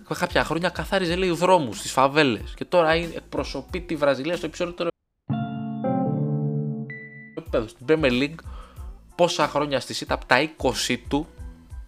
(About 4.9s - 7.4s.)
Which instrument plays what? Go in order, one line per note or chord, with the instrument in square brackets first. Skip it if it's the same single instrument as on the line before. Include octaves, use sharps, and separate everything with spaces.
[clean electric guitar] C#3 A3 F5
[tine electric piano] B2 F#3 C4
D3
B6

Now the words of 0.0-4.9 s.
κάποια χρόνια καθάριζε λέει δρόμους στις φαβέλες και τώρα είναι, εκπροσωπεί τη Βραζιλία στο υψηλότερο